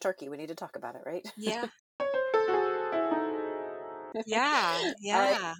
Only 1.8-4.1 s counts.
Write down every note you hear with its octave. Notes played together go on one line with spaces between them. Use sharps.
C#5
C5
A4
F#4
G#4
E4
D#4